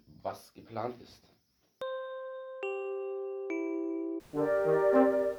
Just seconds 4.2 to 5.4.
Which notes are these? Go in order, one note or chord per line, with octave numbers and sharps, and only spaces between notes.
D3 G4 A#4 D5
D#3
C4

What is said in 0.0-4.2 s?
was geplant ist.